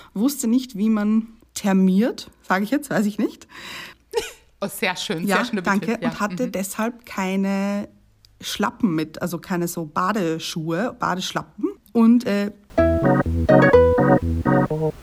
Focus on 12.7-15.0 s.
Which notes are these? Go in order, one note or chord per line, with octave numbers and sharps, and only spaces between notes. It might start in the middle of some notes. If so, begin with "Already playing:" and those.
E2 E4 E5
C#3 F#3 B3 D#4
E2
C#3 F#3 B3 D#4 D#5
C#5
E2 B4
C#3 F#3 B3 D#4
E2
C#3 F#3 B3 D#4
D#3